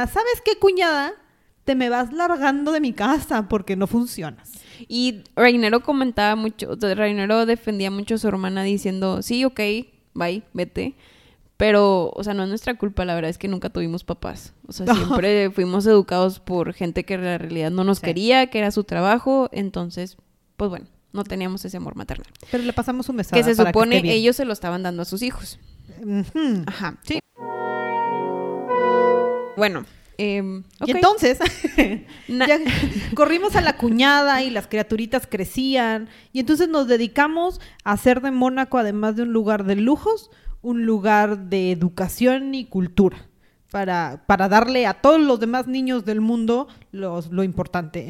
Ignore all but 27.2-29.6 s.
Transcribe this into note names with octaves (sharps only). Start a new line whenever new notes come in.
B2 G#3 B3 A#4
C#3 F#3 B3
A#2 F#3 A#3 B4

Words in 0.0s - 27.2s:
¿sabes qué, cuñada? Te me vas largando de mi casa porque no funcionas. Y Reinero comentaba mucho, Reinero defendía mucho a su hermana diciendo, sí, ok, bye, vete. Pero, o sea, no es nuestra culpa, la verdad es que nunca tuvimos papás. O sea, siempre fuimos educados por gente que en la realidad no nos Sí. quería, que era su trabajo. Entonces, pues bueno, no teníamos ese amor maternal. Pero le pasamos un mesada Que se para supone bien. ellos se lo estaban dando a sus hijos. Ajá. Sí.